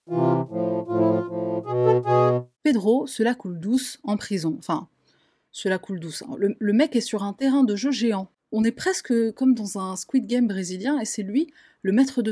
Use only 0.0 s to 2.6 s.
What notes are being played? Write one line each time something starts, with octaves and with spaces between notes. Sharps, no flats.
C3 E3 F4
A2 F3
A2 F3 F4
E4
F4
A2 F3
B2 G#4
A4
B2 G#4